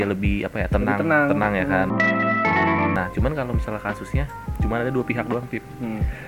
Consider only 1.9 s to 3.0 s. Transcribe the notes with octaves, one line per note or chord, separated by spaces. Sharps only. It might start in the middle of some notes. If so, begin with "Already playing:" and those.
Already playing: A2 G3 C4
E5
E5
F#2 E3 A3 A4
F#4
E4
D4